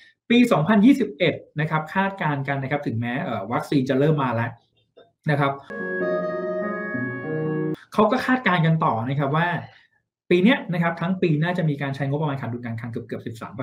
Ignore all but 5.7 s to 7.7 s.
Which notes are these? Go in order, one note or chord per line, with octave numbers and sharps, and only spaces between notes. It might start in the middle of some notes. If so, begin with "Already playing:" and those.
Already playing: G#3 A#3 C#5
F#3
F3 D#5
D#5
F#3
D#5
G#3 C#5
B2
D#3
F#3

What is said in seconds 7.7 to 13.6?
เขาก็คาดการณ์กันต่อนะครับว่าปีนี้นะครับทั้งปีน่าจะมีการใช้งบประมาณขาดดุลการคลังเกือบเกือบ